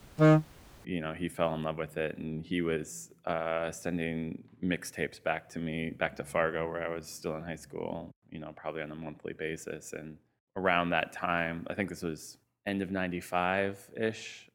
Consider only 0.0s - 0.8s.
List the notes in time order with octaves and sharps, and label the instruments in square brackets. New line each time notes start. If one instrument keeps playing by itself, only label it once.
[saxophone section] D#3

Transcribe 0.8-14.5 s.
you know he fell in love with it. And he was uh, sending mixtapes back to me back to fargo where i was still in high school you know probably on a monthly basis. And around that time i think this was end of 95-ish